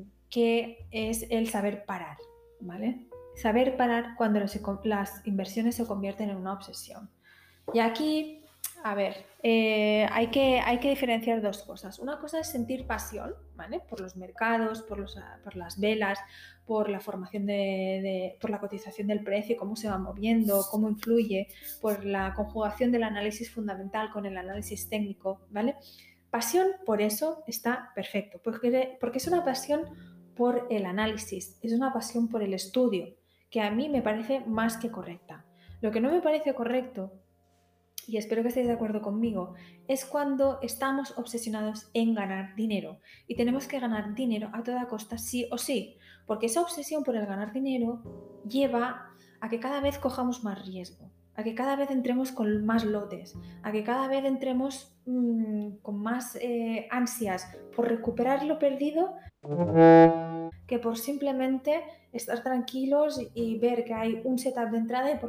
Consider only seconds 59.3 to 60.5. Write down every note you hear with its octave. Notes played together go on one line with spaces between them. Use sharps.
D3
F3
G#2
E3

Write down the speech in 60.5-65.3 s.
que por simplemente estar tranquilos y ver que hay un setup de entrada y por